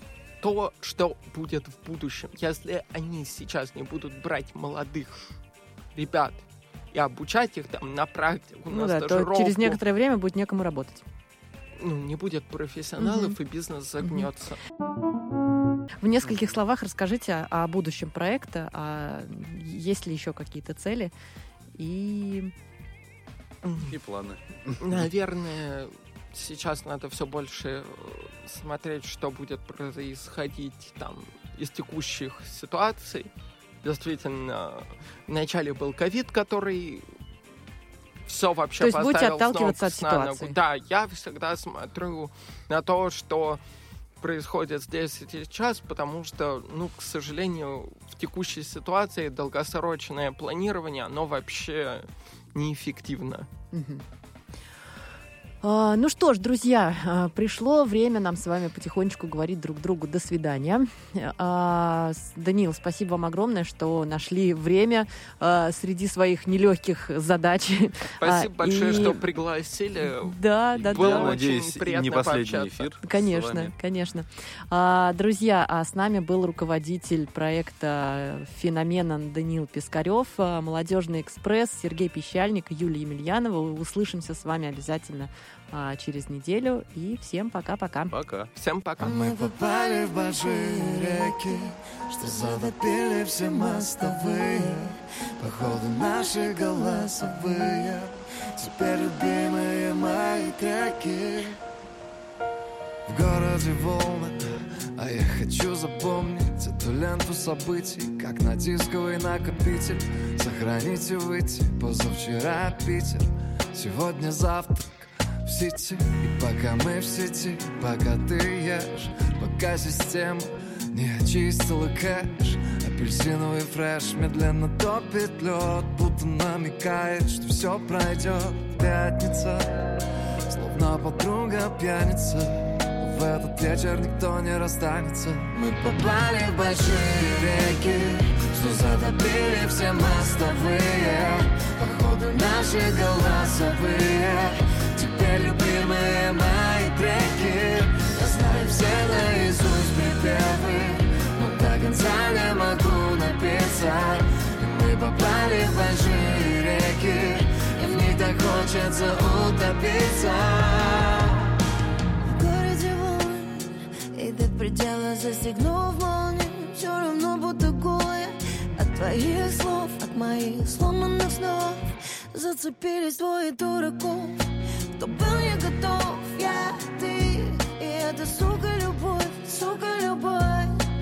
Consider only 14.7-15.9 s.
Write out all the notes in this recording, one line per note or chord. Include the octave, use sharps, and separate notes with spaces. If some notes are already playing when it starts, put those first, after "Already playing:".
Already playing: E4
G3 D4
A#2
E4
A#3
C#4
A#2
A#2
A#2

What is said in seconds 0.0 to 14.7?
то, что будет в будущем. Если они сейчас не будут брать молодых ребят и обучать их там на практику, Ну на да, то стажировку, через некоторое время будет некому работать. ну, не будет профессионалов, и бизнес загнется.